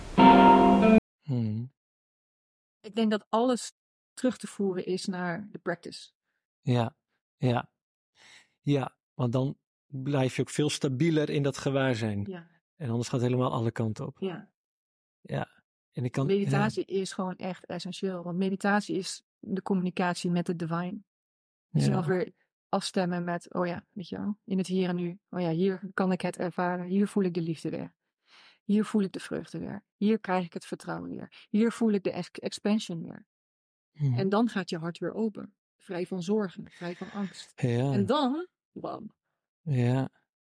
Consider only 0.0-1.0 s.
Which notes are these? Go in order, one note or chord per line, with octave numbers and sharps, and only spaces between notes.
G3 C4 F4 A#4
A3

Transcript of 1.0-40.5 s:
Hmm. Ik denk dat alles terug te voeren is naar de practice. Ja. Ja. Ja, want dan blijf je ook veel stabieler in dat gewaarzijn. Ja, En anders gaat het helemaal alle kanten op. ja. Ja. En ik kan. Meditatie is gewoon echt essentieel. Want meditatie is de communicatie met de divine. Ja. Jezelf weer afstemmen met, oh ja, weet je wel, in het hier en nu. Oh ja, hier kan ik het ervaren. Hier voel ik de liefde weer. Hier voel ik de vreugde weer. Hier krijg ik het vertrouwen weer. Hier voel ik de ex- expansion weer. Hmm. En dan gaat je hart weer open. Vrij van zorgen, vrij van angst. Ja. En dan, bam, Ja.